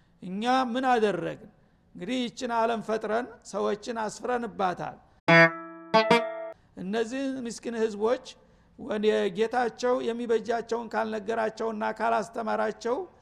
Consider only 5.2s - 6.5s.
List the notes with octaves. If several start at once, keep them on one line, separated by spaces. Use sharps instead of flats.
E3
A3
A#3